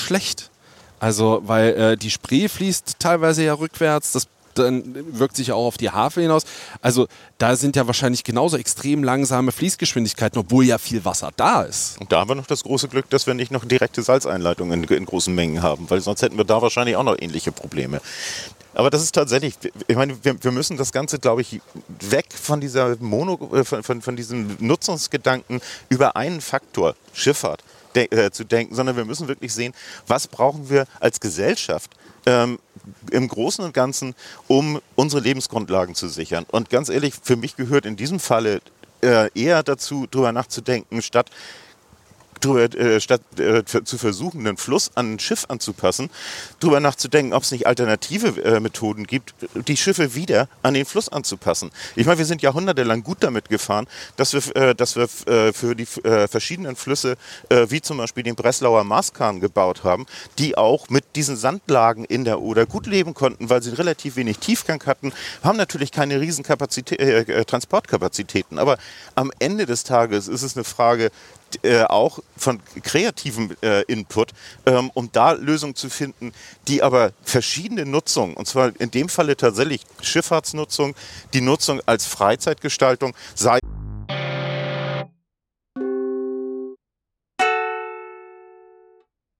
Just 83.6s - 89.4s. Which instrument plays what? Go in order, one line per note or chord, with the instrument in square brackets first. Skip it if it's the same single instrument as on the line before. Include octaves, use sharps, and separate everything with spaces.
[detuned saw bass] G#1
[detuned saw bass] C#3 [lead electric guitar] F3 G3
[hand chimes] C4 G4
[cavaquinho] F#4 A4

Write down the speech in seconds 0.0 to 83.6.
schlecht. Also, weil äh, die Spree fließt teilweise ja rückwärts, das dann wirkt sich auch auf die Havel hinaus. Also da sind ja wahrscheinlich genauso extrem langsame Fließgeschwindigkeiten, obwohl ja viel Wasser da ist. Und da haben wir noch das große Glück, dass wir nicht noch direkte Salzeinleitungen in, in großen Mengen haben, weil sonst hätten wir da wahrscheinlich auch noch ähnliche Probleme. Aber das ist tatsächlich, ich meine, wir, wir müssen das Ganze, glaube ich, weg von dieser Mono, äh, von, von, von diesem Nutzungsgedanken über einen Faktor, Schifffahrt, de äh, zu denken, sondern wir müssen wirklich sehen, was brauchen wir als Gesellschaft ähm, im Großen und Ganzen, um unsere Lebensgrundlagen zu sichern. Und ganz ehrlich, für mich gehört in diesem Falle äh, eher dazu, darüber nachzudenken, statt drüber, äh, statt äh, zu versuchen, einen Fluss an ein Schiff anzupassen, darüber nachzudenken, ob es nicht alternative äh, Methoden gibt, die Schiffe wieder an den Fluss anzupassen. Ich meine, wir sind jahrhundertelang gut damit gefahren, dass wir, äh, dass wir äh, für die äh, verschiedenen Flüsse, wie zum Beispiel den Breslauer Maßkahn gebaut haben, die auch mit diesen Sandlagen in der Oder gut leben konnten, weil sie relativ wenig Tiefgang hatten, haben natürlich keine riesen Kapazitä Transportkapazitäten. Aber am Ende des Tages ist es eine Frage äh, auch von kreativem äh, Input, ähm, um da Lösungen zu finden, die aber verschiedene Nutzungen, und zwar in dem Falle tatsächlich Schifffahrtsnutzung, die Nutzung als Freizeitgestaltung, sei